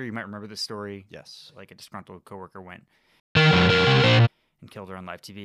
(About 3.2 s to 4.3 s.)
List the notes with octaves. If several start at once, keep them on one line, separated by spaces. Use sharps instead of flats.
D#3 A#4
F2
F2 A#4
C3
A#2 C5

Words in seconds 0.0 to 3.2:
You might remember this story. Yes. Like a disgruntled coworker went